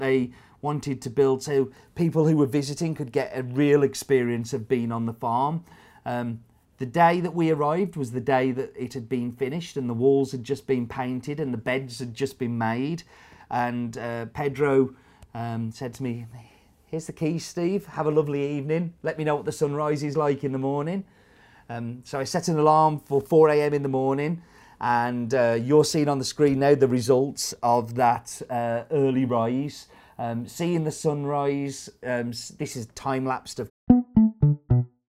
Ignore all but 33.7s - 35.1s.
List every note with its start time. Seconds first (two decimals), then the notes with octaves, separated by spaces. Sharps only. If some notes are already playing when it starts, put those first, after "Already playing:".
33.90 B3
34.16 A3
34.42 D3
34.71 B2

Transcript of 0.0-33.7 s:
they wanted to build so people who were visiting could get a real experience of being on the farm. Um, the day that we arrived was the day that it had been finished and the walls had just been painted and the beds had just been made. And uh, Pedro um, said to me, Here's the keys, Steve. Have a lovely evening. Let me know what the sunrise is like in the morning. Um, so I set an alarm for 4 a.m. in the morning, and uh, you're seeing on the screen now the results of that uh, early rise. Um, seeing the sunrise, um, this is time lapsed, of